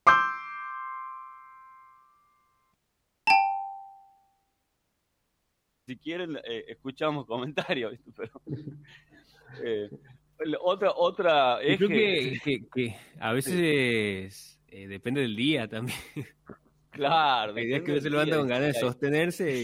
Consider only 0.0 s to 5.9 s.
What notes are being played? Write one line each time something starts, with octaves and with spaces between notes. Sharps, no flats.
C6 D6 E6 G6
G5 A5